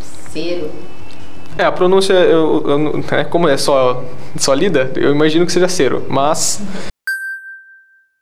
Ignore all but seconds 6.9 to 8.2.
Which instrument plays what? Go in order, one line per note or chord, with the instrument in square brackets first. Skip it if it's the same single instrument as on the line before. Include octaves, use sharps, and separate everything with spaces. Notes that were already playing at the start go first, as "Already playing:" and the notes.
[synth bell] G6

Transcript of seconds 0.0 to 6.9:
zero. É, a pronúncia, eu, eu, né, como é só, só lida, eu imagino que seja cero, mas